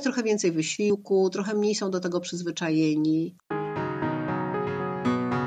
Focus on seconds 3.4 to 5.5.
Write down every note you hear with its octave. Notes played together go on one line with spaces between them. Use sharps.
D#3 G#3 G#4
C#3 F#3 D#4
B2 D#3 D#4
C#3 F#3
G#4
C#3
F#3
B2 B3
C#3 F#4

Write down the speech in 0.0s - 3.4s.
trochę więcej wysiłku, trochę mniej są do tego przyzwyczajeni,